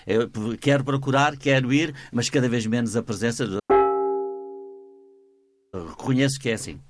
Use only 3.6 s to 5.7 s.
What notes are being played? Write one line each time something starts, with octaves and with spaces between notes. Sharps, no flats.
C#4 G4 A#4 F5 G#5